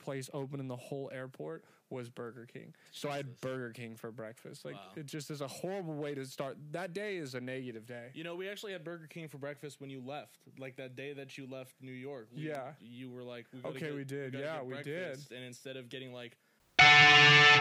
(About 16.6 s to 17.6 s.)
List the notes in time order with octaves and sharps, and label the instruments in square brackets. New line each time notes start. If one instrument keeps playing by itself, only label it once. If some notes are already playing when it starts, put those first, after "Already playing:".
[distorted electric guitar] A4 F#5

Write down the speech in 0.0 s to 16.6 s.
place open in the whole airport was Burger King. So I had Burger King for breakfast. Like Wow. it just is a horrible way to start. That day is a negative day. You know, we actually had Burger King for breakfast when you left. Like that day that you left New York. We, Yeah. You were like, we Okay, get- we did. gotta Yeah, we did. And instead of getting like